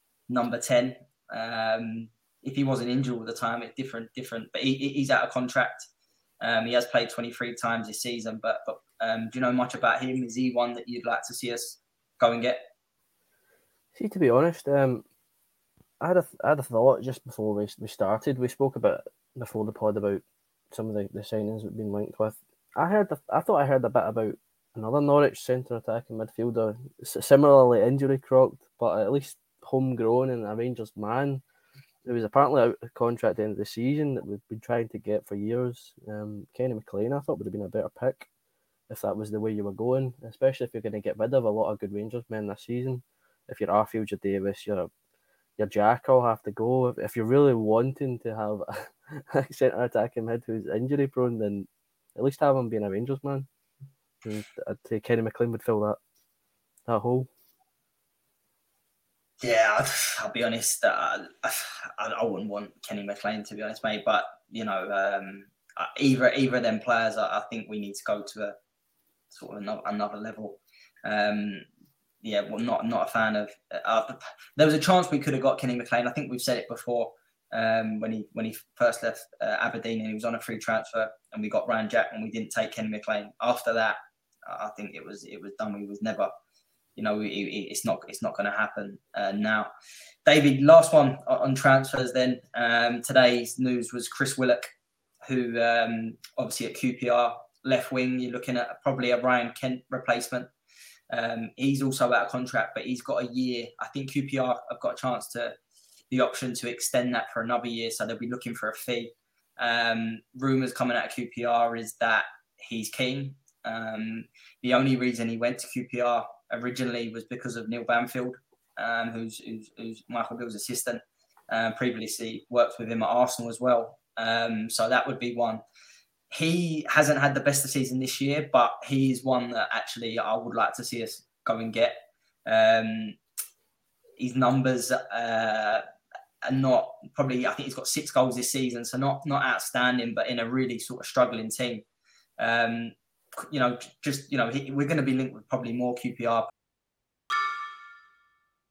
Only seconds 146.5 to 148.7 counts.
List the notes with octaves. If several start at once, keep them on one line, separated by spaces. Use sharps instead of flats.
D6 E6 F6 A6 C#7